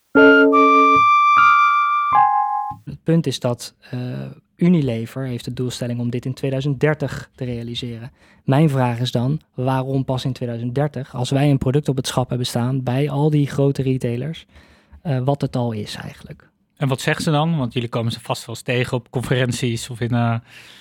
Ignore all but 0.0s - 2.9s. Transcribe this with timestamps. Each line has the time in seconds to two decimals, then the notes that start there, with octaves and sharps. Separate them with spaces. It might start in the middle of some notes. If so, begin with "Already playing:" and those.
0.15 C#4 A4 D#5 F6
0.53 D6
1.37 D#6 F6
2.13 G5 G#5 C6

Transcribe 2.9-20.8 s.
Het punt is dat uh, Unilever heeft de doelstelling om dit in 2030 te realiseren. Mijn vraag is dan, waarom pas in 2030? Als wij een product op het schap hebben staan bij al die grote retailers, uh, wat het al is eigenlijk. En wat zeggen ze dan? Want jullie komen ze vast wel eens tegen op conferenties of in, uh,